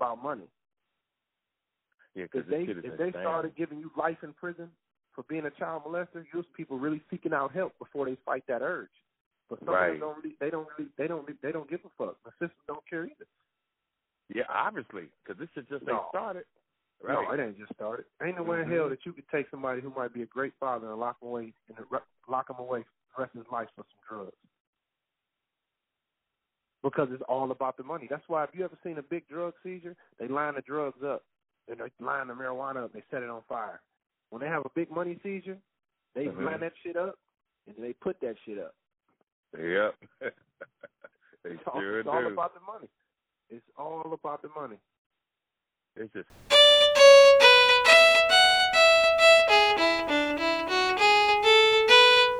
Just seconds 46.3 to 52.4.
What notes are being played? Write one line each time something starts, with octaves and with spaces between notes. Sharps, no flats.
D5
C#5
B4
E5
F#5
E5
E5
G#4
E4
D4
E4
F#4
G#4
A4
B4